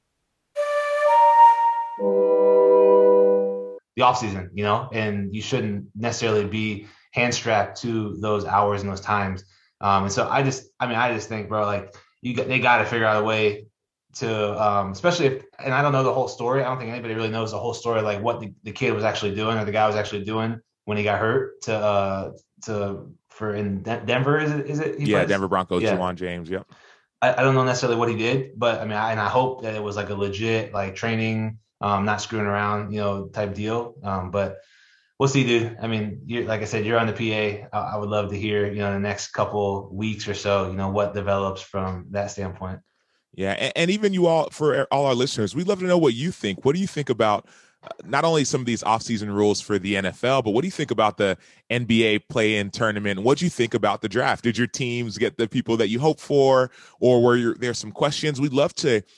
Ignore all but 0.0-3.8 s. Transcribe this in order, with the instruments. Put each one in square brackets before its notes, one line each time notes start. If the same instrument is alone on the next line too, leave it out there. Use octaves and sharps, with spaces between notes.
[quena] D5
A#5
[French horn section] G3 D#4 B4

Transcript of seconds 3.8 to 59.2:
the off season, you know, and you shouldn't necessarily be hand strapped to those hours and those times. Um, and so I just, I mean, I just think, bro, like you, they got to figure out a way to, um, especially if, and I don't know the whole story. I don't think anybody really knows the whole story, like what the, the kid was actually doing or the guy was actually doing when he got hurt to, uh, to, for in De- Denver, is it, is it? yeah. Plays? Denver Broncos, yeah. Ja'Wuan James. Yep. I, I don't know necessarily what he did, but I mean, I, and I hope that it was like a legit, like training, um, not screwing around, you know, type deal. Um, but we'll see, dude. I mean, you like I said, you're on the PA. I, I would love to hear, you know, the next couple weeks or so, you know, what develops from that standpoint. Yeah, and, and even you all, for all our listeners, we'd love to know what you think. What do you think about? not only some of these offseason rules for the NFL, but what do you think about the NBA play in tournament? What do you think about the draft? Did your teams get the people that you hope for, or were there some questions? We'd love to